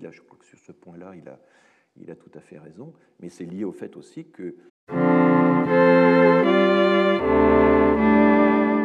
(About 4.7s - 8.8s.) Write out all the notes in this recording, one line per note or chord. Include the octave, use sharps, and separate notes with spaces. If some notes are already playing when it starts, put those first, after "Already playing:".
D3 F3 C4
F3 C4 A4 C5
G3 F4 D5
D2 C3 A3 D4
A2 G3 D4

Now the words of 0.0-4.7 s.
Là, je crois que sur ce point-là, il a, tout à fait raison, mais c'est lié au fait aussi que